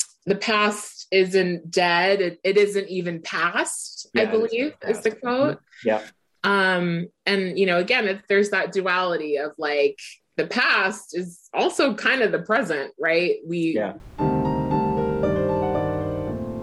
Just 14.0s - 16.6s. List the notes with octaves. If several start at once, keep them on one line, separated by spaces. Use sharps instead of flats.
D2 C3 D#3 G3 C4 A5
A#5
D2 C3 D#3 G3 C4 A5
A#4
G2 D#3 G3 D5
C5
A5
F#5
G2 D#3 G3 D5
C5
A#2 A3 C4